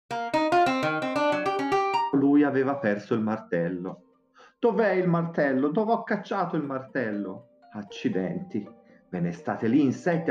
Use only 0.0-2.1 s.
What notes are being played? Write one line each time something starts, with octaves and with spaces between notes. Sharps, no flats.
A#3
D#4
F4
C4
D#3
C4
D4
F#3
G4
C#4
G4
A#5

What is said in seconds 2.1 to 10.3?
lui aveva perso il martello. Dov'è il martello? Dove ho cacciato il martello? Accidenti, ve ne state lì insetti